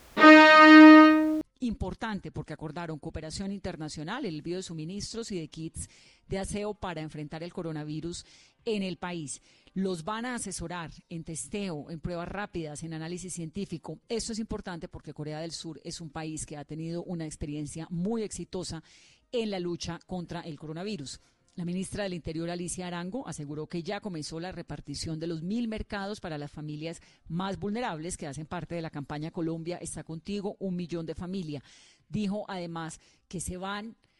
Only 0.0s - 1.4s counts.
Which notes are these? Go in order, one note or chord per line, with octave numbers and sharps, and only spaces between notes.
D#4